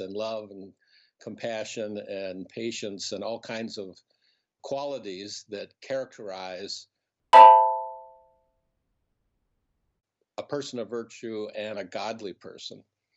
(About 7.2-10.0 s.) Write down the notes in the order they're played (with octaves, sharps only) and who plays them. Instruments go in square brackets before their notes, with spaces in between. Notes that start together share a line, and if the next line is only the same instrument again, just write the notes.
[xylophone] C5 E5 A5 B5